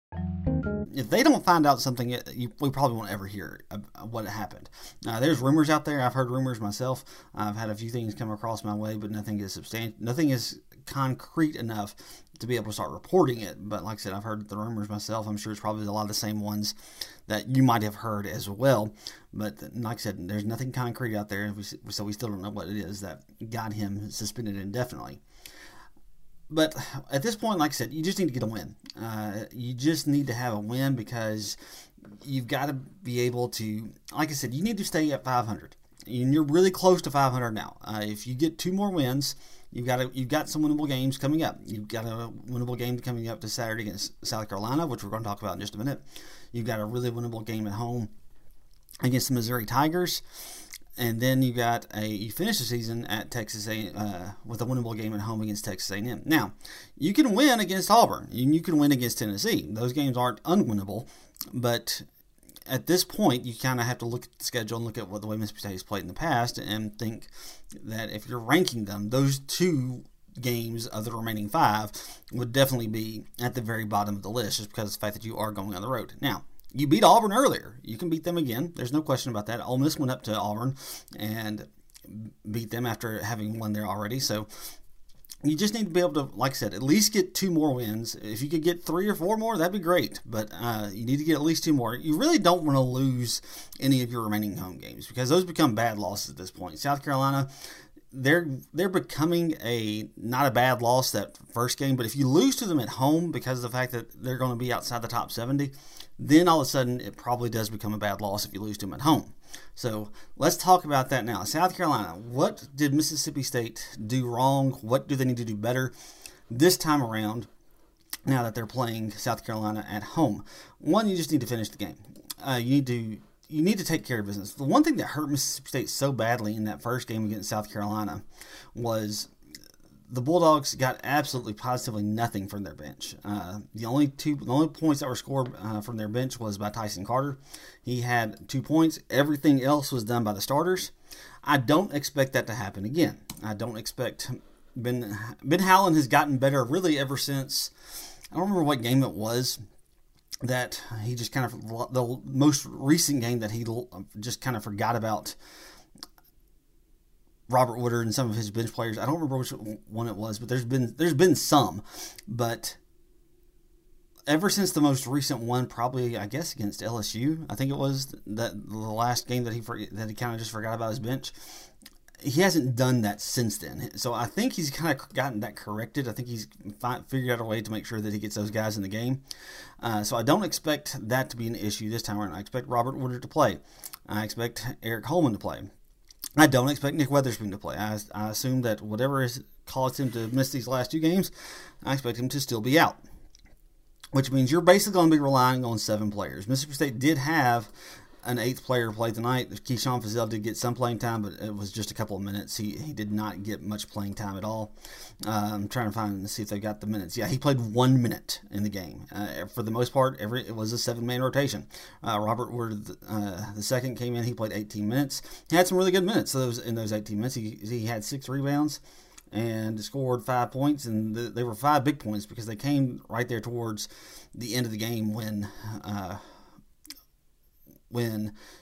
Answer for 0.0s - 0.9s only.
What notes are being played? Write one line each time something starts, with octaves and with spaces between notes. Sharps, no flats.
F2 E3 F#3
D#2 D#3 C4
D2 G#3 F6